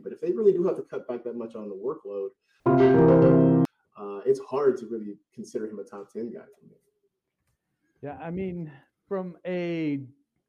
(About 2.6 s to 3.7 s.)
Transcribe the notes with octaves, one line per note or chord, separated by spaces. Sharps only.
C3 F4
G4
E3 A#4
C5
C3 C5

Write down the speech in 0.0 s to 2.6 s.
But if they really do have to cut back that much on the workload,